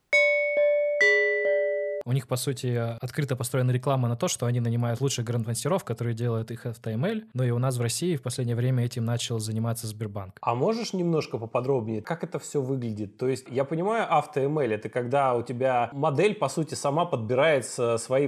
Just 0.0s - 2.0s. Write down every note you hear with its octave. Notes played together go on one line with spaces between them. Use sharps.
D5 C#7
D5
G#4 B6
D5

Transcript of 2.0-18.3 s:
У них, по сути, открыто построена реклама на то, что они нанимают лучших гранд-мастеров, которые делают их HTML. Ну и у нас в России в последнее время этим начал заниматься Сбербанк. А можешь немножко поподробнее, как это все выглядит? То есть, я понимаю, AutoML— это когда у тебя модель, по сути, сама подбирает свои